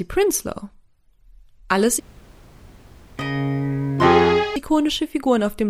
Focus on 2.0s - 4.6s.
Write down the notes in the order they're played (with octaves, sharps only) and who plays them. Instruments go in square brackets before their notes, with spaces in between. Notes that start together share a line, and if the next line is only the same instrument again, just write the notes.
[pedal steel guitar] C#3 [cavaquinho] A#4 D#5
[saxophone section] F2 [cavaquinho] G4 D#5 C6 [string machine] G#4